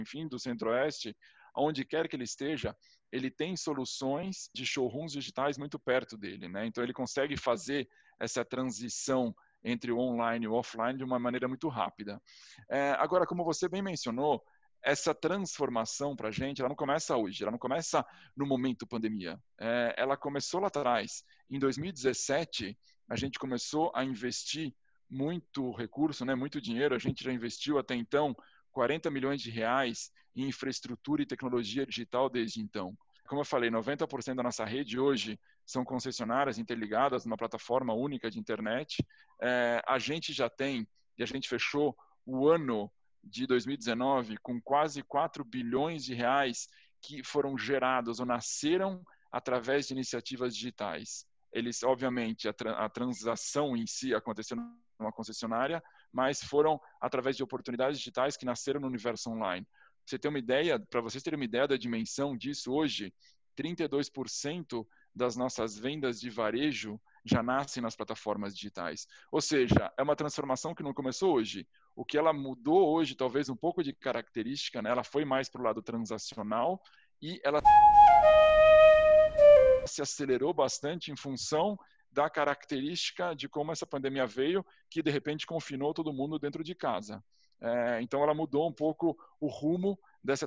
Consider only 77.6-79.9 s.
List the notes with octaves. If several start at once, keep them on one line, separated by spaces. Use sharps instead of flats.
G#5
G#5
F5
D#5
D5
C5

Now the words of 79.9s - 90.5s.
se acelerou bastante em função da característica de como essa pandemia veio, que de repente confinou todo mundo dentro de casa. É, então ela mudou um pouco o rumo dessa